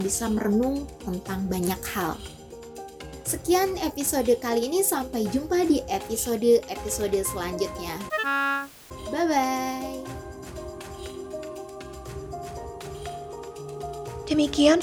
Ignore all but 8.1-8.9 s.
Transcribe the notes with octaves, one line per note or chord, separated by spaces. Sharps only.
D#5
A4
C#4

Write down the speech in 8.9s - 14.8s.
Bye bye. Demikian